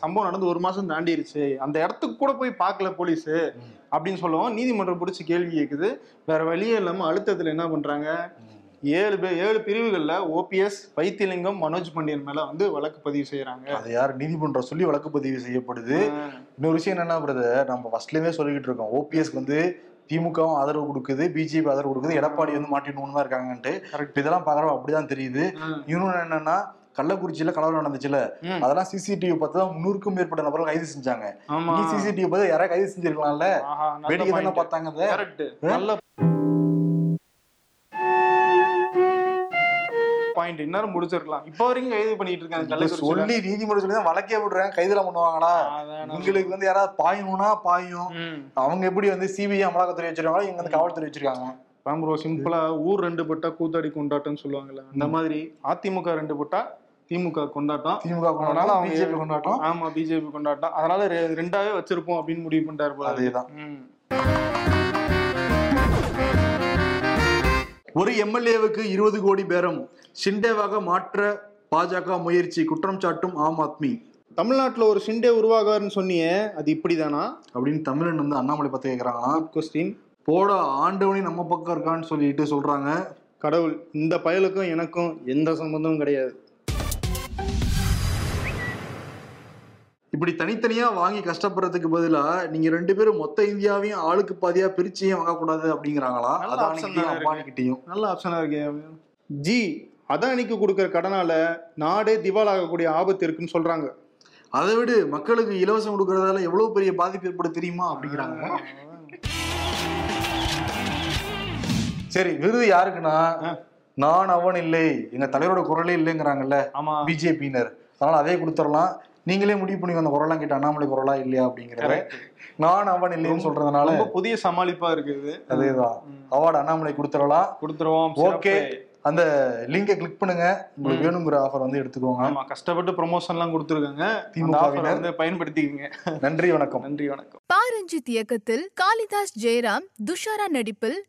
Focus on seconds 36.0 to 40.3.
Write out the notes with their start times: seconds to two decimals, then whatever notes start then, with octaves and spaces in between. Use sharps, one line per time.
36.18 E3 C4 D4 G4 G#4
37.97 F#4 A5
38.95 F#4
39.53 F5
39.92 A#4